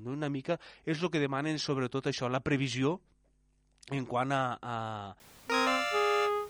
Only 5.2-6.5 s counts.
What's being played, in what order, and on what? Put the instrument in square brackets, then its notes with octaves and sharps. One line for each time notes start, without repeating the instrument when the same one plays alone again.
[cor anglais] C4 [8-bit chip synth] A#4 D#6 G#6
[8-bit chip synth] D5 F5 E6
[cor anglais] G#4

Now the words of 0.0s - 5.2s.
No? Una mica és el que demanen sobretot això, la previsió en quant a, a